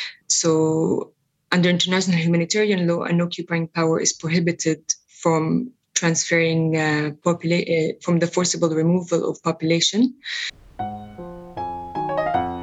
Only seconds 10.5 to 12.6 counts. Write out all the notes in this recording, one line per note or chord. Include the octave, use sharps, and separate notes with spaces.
G#2 F#5
F3
F2 G#5
D#3 F#3 G#5
C#5
D#5
F5
F2 F#5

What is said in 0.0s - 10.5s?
so under international humanitarian law an occupying power is prohibited from transferring uh, popula- uh, from the forcible removal of population